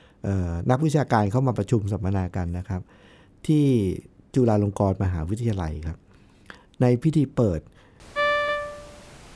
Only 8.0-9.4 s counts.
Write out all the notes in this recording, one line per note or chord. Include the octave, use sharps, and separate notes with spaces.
D5